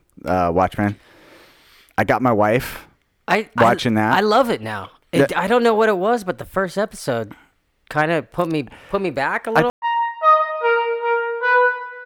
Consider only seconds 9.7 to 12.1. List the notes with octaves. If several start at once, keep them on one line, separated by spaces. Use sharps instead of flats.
A#5
D#5
A#4
A#4
B4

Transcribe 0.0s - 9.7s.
uh, Watchmen. I got my wife. I, watching I, that. I love it now. It. I don't know what it was, but the first episode kind of put me put me back a little.